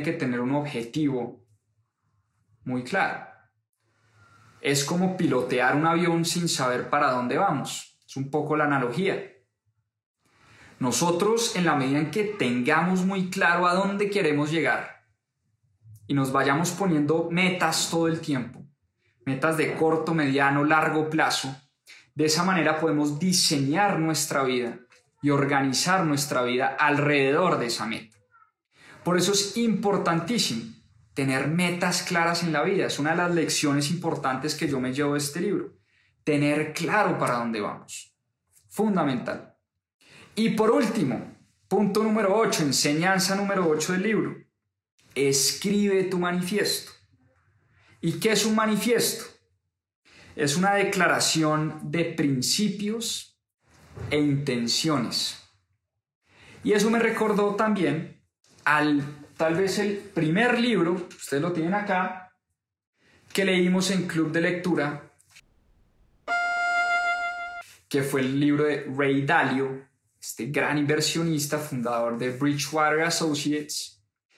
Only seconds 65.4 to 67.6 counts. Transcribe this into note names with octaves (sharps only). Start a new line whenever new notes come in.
F5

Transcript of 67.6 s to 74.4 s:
que fue el libro de Ray Dalio, este gran inversionista, fundador de Bridgewater Associates.